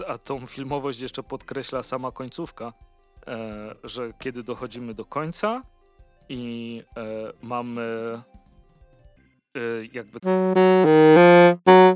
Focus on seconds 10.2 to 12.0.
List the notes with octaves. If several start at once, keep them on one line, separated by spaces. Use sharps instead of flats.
F#3
F#3
D#3
F3
F#3